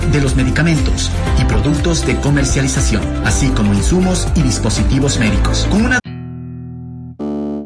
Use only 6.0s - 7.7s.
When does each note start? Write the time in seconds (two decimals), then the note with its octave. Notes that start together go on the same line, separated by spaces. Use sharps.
6.05 E2 B2
7.19 D2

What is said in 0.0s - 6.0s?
de los medicamentos y productos de comercialización, así como insumos y dispositivos médicos, con una